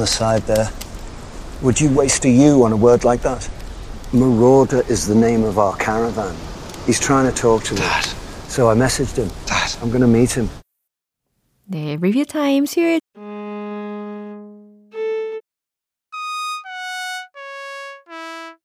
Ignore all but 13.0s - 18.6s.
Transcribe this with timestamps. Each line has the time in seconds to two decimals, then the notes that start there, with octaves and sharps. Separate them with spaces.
13.18 G#3
14.93 A4
16.14 D#6
16.66 F#5
17.37 C#5
18.09 E4